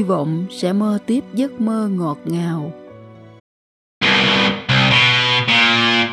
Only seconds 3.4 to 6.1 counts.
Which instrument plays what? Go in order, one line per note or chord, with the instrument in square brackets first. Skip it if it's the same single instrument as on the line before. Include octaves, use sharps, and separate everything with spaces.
[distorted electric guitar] C2 B2
C2
B2
A#2